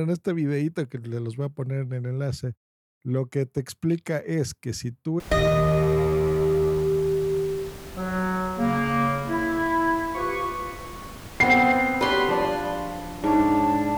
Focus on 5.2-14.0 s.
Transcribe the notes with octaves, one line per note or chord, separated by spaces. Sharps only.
D#2 A#2 D#3 G4 D#5
F#3
C#3 A#3
E4
F4 G4 B4 C#6
B3 C4 C7
D4 G4 B4 C#5 C6
F3 D4
G#2 D4 C#5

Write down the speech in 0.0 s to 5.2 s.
en este videito que les voy a poner en el enlace, lo que te explica es que si tú